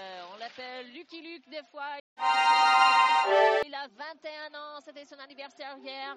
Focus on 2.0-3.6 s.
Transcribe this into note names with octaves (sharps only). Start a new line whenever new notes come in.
G5 A#5 C6 D#6 F6
G4 A4 D5 E5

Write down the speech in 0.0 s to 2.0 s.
On l'appelle Lucky Luke des fois.